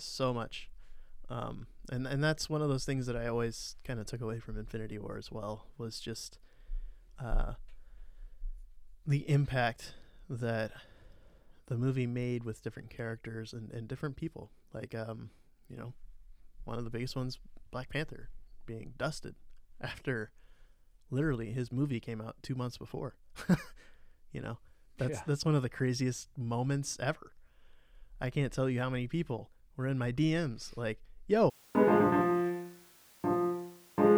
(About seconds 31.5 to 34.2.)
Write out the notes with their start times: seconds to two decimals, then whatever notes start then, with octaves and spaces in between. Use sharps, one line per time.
31.75 G#3 B3
31.87 F3 G#3
32.00 F3
32.12 F3
33.24 F3
33.98 F3 G#3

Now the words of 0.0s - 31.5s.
so much. Um, and, and that's one of those things that I always kind of took away from Infinity War as well, was just uh, the impact that the movie made with different characters and, and different people. Like, um, you know, one of the biggest ones, Black Panther, being dusted after literally his movie came out two months before. you know, that's Yeah. that's one of the craziest moments ever. I can't tell you how many people were in my DMs like, "Yo,